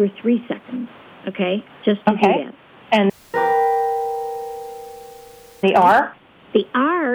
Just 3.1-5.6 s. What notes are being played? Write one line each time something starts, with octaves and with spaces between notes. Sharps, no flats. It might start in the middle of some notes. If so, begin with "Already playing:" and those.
A#4 B4 G5 D6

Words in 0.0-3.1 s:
or three seconds, okay, just to okay. do that. And